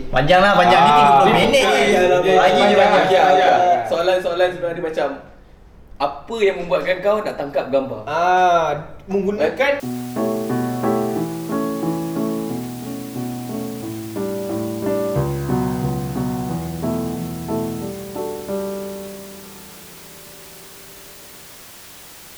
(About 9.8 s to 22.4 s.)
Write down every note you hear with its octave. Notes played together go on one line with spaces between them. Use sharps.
B2
A3 E4 G4 C#5
B2
A3 E4 G4 C#5
E3
A3 C#4
E3
A3 C#4
B2
A3 C#4
B2
A3 C#4
A2
G3 D4
A2
G3 D4
C#2
B2 F#3
C#2
B2 F#3
E2
B2 A3 E4 A4
E2
B2 A3 E4 A4
G3
D4 F#4 A4
G3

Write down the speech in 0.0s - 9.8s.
Panjang lah, panjang ni Ah, 30 minit je. Ya, Lagi je panjang. banyak. Ya, ya. Ya. Soalan-soalan sebenarnya macam apa yang membuatkan kau nak tangkap gambar? Ah, menggunakan